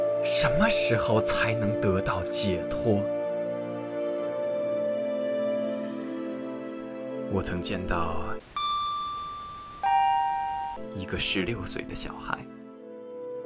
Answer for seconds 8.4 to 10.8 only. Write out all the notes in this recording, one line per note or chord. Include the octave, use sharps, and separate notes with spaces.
D6
G5 A#5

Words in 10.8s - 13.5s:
一个十六岁的小孩，